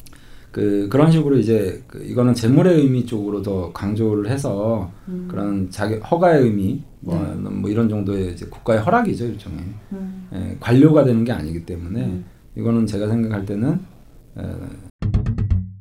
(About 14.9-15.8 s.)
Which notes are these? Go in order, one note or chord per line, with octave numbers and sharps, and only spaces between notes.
G#2
G#2
A2
G#2
F#2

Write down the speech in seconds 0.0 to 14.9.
그 그런 식으로 이제 그 이거는 재물의 의미 쪽으로 더 강조를 해서 음. 그런 자기 허가의 의미 뭐, 네. 뭐 이런 정도의 이제 국가의 허락이죠 일종의 음. 예, 관료가 되는 게 아니기 때문에 음. 이거는 제가 생각할 때는 어,